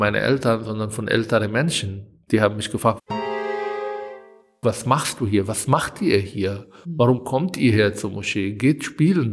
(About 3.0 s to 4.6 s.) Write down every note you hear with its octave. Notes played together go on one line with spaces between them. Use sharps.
A3 G4 G#4 C5 A#5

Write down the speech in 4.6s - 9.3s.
was machst du hier? Was macht ihr hier? Warum kommt ihr hier zur Moschee? Geht spielen